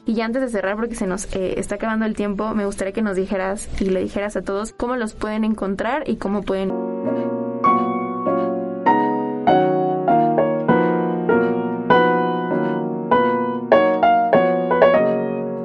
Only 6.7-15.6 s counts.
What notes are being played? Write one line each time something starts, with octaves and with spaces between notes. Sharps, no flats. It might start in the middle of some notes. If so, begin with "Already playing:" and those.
Already playing: F#3 A#3 C#4 F4
B2 A#3 C#4 F4
A#2 F#3 B3 F4 C#6
A#2 F#3 C#4 F4
C#3 G#3 B3 D#4 A#5
D#3 F#3 C#4 F#4 F#5
D#3 A#3 F4 F5
C#5
F3 A#3 D#4 F#4 B4
B2 F#3 A#3 F4 A#4
F3 B3 D#4 F#4 B4
D#3 F#3 A#3 C#4 F4
B2 A#3 F4 B4
F#3 A#3 D#4 F#4 C#5
F5
F3 B3 F#4 C#5
B4
C#5
C#3 F#3 A#3 C#4 D#5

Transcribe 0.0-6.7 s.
Y ya antes de cerrar, porque se nos eh, está acabando el tiempo, me gustaría que nos dijeras y le dijeras a todos cómo los pueden encontrar y cómo pueden